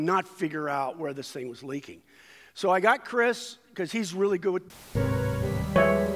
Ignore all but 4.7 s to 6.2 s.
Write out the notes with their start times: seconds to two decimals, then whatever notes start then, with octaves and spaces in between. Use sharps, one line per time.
4.95 D1 G#2 C3 A#4 B4 C#5
5.40 D#2 G3 B6
5.76 F3 G#3 B4 C#5 E5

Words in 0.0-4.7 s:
not figure out where this thing was leaking. So I got Chris because he's really good with,